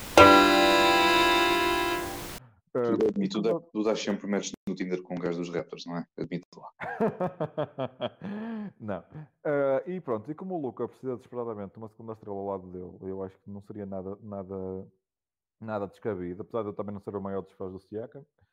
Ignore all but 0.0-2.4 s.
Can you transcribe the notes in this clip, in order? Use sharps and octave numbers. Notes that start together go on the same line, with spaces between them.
G3 D4 E4 F4 G4 B4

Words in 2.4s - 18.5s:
Uh, E tu, dá- tu dás sempre matches no Tinder com o gajo dos Raptors, não é? Admito lá. não. Ah, e pronto, e como o Luca precisa desesperadamente de uma segunda estrela ao lado dele, eu acho que não seria nada, nada, nada descabido, apesar de eu também não ser o maior dos fãs do Siakam,